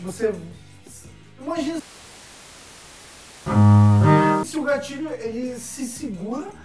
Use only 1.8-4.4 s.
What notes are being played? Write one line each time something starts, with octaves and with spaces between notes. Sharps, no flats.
G#2
D#3 G3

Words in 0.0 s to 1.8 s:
você. Imagina